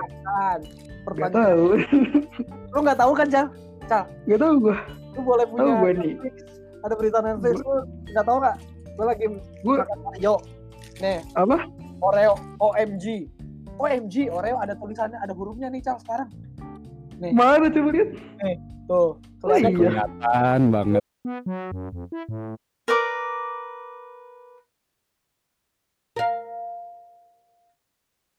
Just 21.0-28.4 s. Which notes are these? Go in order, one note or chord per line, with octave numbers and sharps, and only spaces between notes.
B3
F#3
F#2
F2
E4
A2
A#4 B4 D5 D6
A#4 F5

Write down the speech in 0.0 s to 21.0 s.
Gak Pertanyaan. tahu Lu nggak tahu kan, Cal? Gak tahu gue Lu boleh punya Tahu gua nih. Ada berita Netflix. Lu nggak tahu nggak? Gue lagi Gua- makan Oreo. Nih, Apa? Oreo OMG. OMG, Oreo ada tulisannya, ada hurufnya nih, Cal sekarang. Mana coba lihat Tuh, Oh kelihatan iya Kelihatan banget.